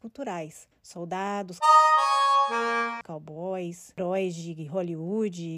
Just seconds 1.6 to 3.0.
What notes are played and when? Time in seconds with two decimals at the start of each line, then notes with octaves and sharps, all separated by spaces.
1.62 D#5 A#5 D#6
1.97 C#5 G#5
2.50 A#3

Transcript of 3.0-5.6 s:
cowboys, heróis de Hollywood,